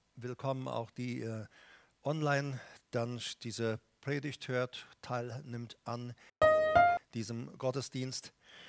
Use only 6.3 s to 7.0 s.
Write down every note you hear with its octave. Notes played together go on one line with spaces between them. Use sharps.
D#5
F5